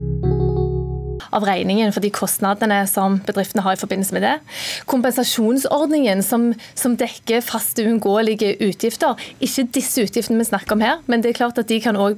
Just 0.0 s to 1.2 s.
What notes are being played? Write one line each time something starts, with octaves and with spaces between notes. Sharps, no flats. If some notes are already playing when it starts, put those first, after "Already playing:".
Already playing: C2 C3 E3 G#4
C2 C3 E3 F#4
G#4
F#4
G#4
F#4